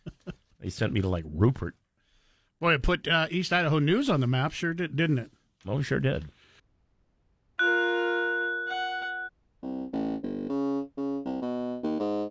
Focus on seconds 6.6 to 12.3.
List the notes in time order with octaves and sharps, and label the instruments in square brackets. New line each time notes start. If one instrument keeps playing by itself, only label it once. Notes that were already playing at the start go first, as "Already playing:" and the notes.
[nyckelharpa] F4 A#4 [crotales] F#6
[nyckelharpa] F#5
[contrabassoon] C2
A1
G1
C#3
C#3
C2
B2
D#2
G#2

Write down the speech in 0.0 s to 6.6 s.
they sent me to like Rupert. Boy, it put uh, East Idaho News on the map, sure did, didn't it? Oh, it sure did.